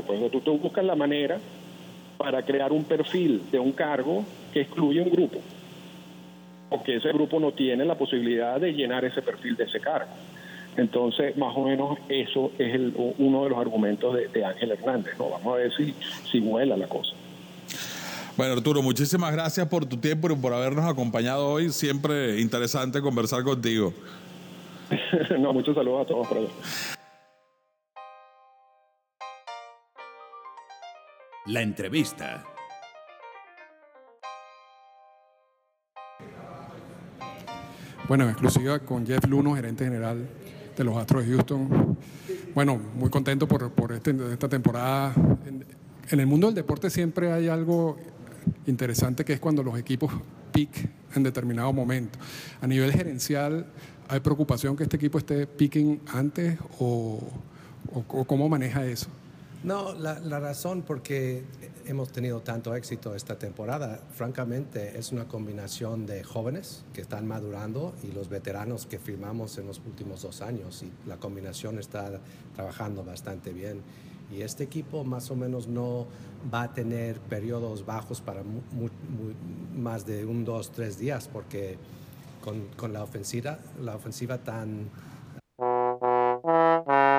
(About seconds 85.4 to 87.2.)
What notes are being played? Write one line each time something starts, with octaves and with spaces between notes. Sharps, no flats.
B2
B2
E3
C#3